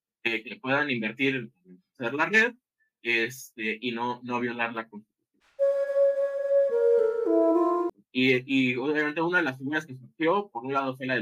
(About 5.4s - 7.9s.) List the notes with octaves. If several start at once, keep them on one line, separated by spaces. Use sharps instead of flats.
C#5
C#5
C#5
C#5
A#4
A4
E4
F4